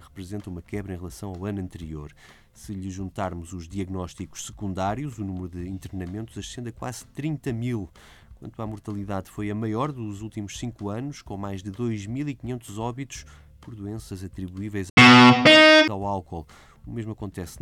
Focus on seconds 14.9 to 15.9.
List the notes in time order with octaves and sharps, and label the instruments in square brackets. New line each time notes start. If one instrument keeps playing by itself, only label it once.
[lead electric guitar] B2
D#4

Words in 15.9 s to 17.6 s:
ao álcool. O mesmo acontece